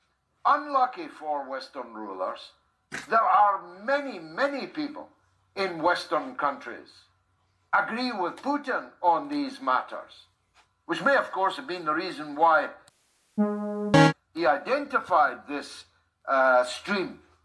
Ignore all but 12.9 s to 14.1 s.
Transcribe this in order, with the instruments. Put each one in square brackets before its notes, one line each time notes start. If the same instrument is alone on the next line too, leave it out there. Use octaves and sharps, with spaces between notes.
[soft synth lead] G#3
[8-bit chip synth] D#3 C#4